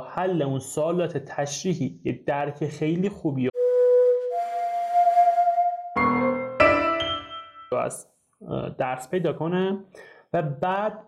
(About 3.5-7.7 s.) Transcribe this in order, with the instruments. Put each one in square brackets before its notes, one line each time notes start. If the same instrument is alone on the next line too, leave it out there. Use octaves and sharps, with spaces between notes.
[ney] B4
F5
[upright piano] E1 B3 C#6 C7
C5
E4 D5 E6 B6 D7 E7
G7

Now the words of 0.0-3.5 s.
حل اون سوالات تشریحی یه درک خیلی خوبی